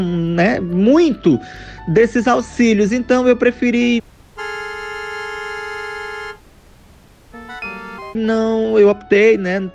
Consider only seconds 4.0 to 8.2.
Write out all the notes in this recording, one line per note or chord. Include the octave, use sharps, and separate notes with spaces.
G#4 A4 C6 F6
A#3 A4
F#5 B5
F#3 G3 A#3 F5 E6 D#7
G4 D#5 C6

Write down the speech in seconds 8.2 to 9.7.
não, eu optei né,